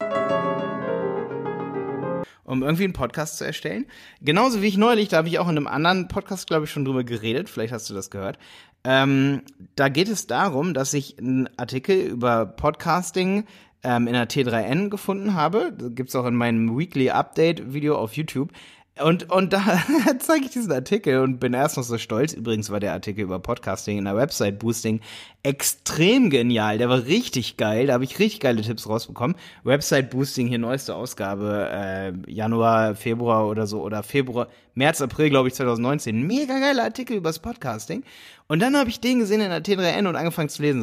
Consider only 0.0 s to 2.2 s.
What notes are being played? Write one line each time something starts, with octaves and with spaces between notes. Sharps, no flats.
G#3 E5
C#5
C3 E5
F3 C#5
C3 C#5
G#3 C#5
C3
C5
F3 A#4
C3 G4
A#3 G#4
C#3 A#4
F3 G#4
C#3 G#4
A#3 G4
C#3 G#4
F3 C5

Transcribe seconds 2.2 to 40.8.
um irgendwie einen Podcast zu erstellen. Genauso wie ich neulich, da habe ich auch in einem anderen Podcast, glaube ich, schon drüber geredet, vielleicht hast du das gehört. Ähm, da geht es darum, dass ich einen Artikel über Podcasting ähm, in der T3N gefunden habe. Das gibt's auch in meinem Weekly Update Video auf YouTube. Und, und da zeige ich diesen Artikel und bin erst noch so stolz. Übrigens war der Artikel über Podcasting in der Website Boosting extrem genial. Der war richtig geil. Da habe ich richtig geile Tipps rausbekommen. Website Boosting, hier neueste Ausgabe, äh, Januar, Februar oder so, oder Februar, März, April, glaube ich, 2019. Mega geiler Artikel übers Podcasting. Und dann habe ich den gesehen in der T3N und angefangen zu lesen.